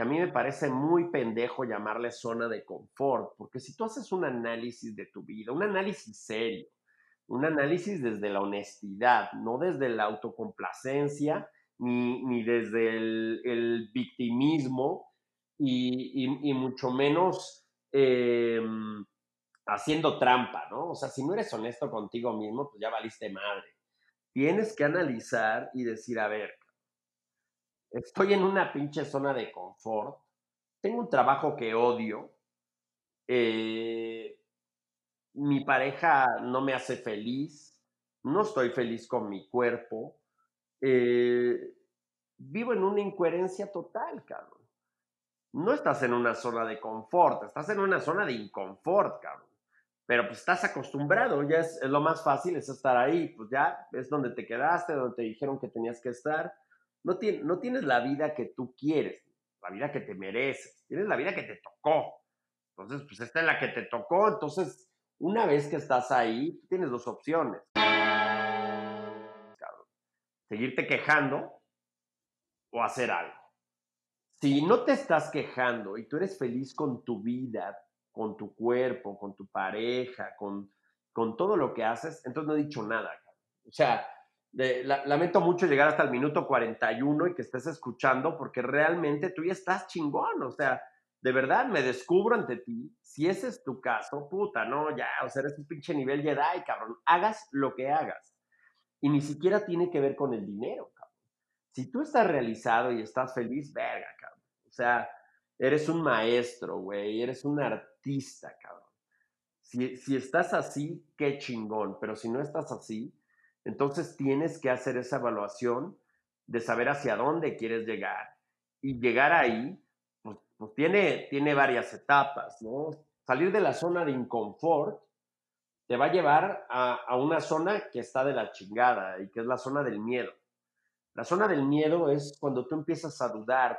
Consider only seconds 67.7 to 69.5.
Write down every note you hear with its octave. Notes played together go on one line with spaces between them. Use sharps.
A2 G#3 E4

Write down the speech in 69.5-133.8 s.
cabrón. Seguirte quejando o hacer algo. Si no te estás quejando y tú eres feliz con tu vida, con tu cuerpo, con tu pareja, con con todo lo que haces, entonces no he dicho nada. O sea, lamento mucho llegar hasta el minuto 41 y que estés escuchando porque realmente tú ya estás chingón. O sea, de verdad me descubro ante ti. Si ese es tu caso, puta, no, ya, o sea, eres un pinche nivel Jedi, cabrón. Hagas lo que hagas. Y ni siquiera tiene que ver con el dinero, cabrón. Si tú estás realizado y estás feliz, verga, cabrón. O sea, eres un maestro, güey, eres un artista, cabrón. Si, estás así, qué chingón, pero si no estás así, entonces tienes que hacer esa evaluación de saber hacia dónde quieres llegar. Y llegar ahí, pues, pues, tiene, tiene varias etapas, ¿no? Salir de la zona de inconfort te va a llevar a, a, una zona que está de la chingada y que es la zona del miedo. La zona del miedo es cuando tú empiezas a dudar,